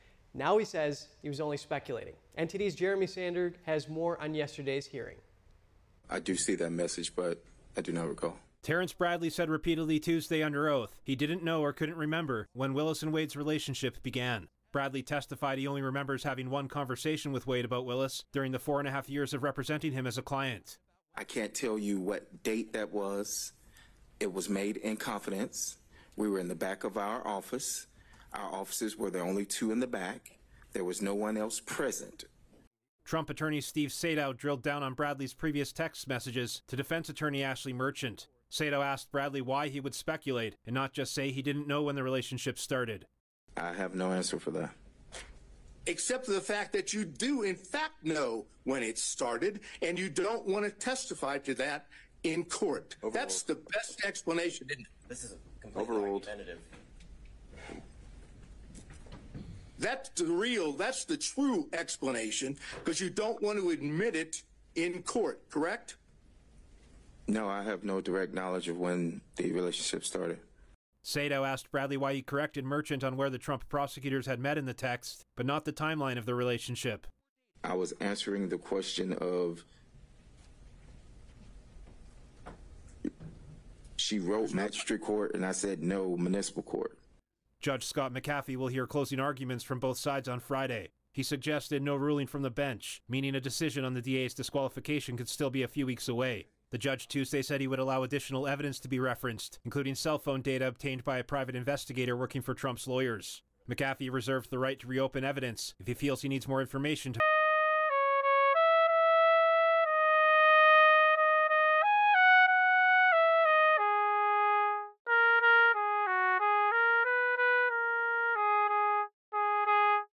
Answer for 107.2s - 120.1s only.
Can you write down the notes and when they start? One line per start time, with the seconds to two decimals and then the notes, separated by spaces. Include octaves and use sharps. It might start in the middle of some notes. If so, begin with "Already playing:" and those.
Already playing: D#5
107.90 C#5
108.22 C#5
108.55 E5
108.88 E5
109.86 D#5
111.16 D#5
111.49 D#5
111.82 G#5
112.15 F#5
112.48 F#5
113.12 E5
113.45 D#5
113.78 G#4
115.08 A#4
115.41 A#4
115.74 G#4
116.07 F#4
116.40 G#4
116.72 A#4
117.05 B4
117.37 B4
117.70 A#4
118.36 G#4
118.68 G#4
119.33 G#4
119.66 G#4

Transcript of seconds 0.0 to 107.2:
Now he says he was only speculating. NTD's Jeremy Sander has more on yesterday's hearing. I do see that message, but I do not recall. Terrence Bradley said repeatedly Tuesday under oath he didn't know or couldn't remember when Willis and Wade's relationship began. Bradley testified he only remembers having one conversation with Wade about Willis during the four and a half years of representing him as a client. I can't tell you what date that was. It was made in confidence. We were in the back of our office. Our offices were the only two in the back. There was no one else present. Trump attorney Steve Sadow drilled down on Bradley's previous text messages to defense attorney Ashley Merchant. Sadow asked Bradley why he would speculate and not just say he didn't know when the relationship started. I have no answer for that. Except for the fact that you do, in fact, know when it started, and you don't want to testify to that in court. Overruled. That's the best explanation. This is a completely Overruled. argumentative. That's the real, that's the true explanation, because you don't want to admit it in court, correct? No, I have no direct knowledge of when the relationship started. Sadow asked Bradley why he corrected Merchant on where the Trump prosecutors had met in the text, but not the timeline of the relationship. I was answering the question of she wrote magistrate court and I said no municipal court. Judge Scott McAfee will hear closing arguments from both sides on Friday. He suggested no ruling from the bench, meaning a decision on the DA's disqualification could still be a few weeks away. The judge Tuesday said he would allow additional evidence to be referenced, including cell phone data obtained by a private investigator working for Trump's lawyers. McAfee reserved the right to reopen evidence if he feels he needs more information to